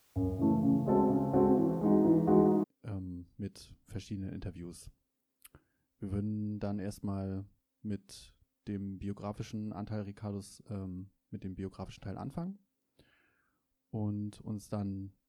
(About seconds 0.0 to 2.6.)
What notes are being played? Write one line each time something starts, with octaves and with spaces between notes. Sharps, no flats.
F#2
C#3 E3 A3
C#3
G#3 C4 F#4 A4
C#3
G#3 C4 F#4 A4
E3
G#3 D#4 F#4
E3
G#3 D#4 F#4